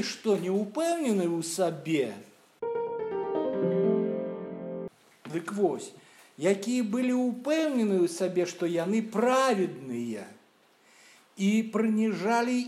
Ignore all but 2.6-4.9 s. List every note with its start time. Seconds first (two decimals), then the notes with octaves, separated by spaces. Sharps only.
2.62 A#4
2.75 A#4
2.87 A#4
2.99 A4
3.11 G4
3.23 G4
3.35 D#4
3.44 C4
3.53 G3
3.62 F3
3.72 G3
3.84 A3